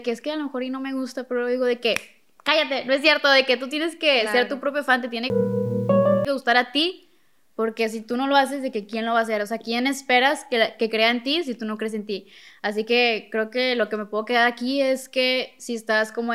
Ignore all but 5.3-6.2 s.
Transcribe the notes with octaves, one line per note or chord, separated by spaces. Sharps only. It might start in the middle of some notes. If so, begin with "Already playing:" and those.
Already playing: A#2 G3 A#4 B4
G3
A#2
G3 C#5
D5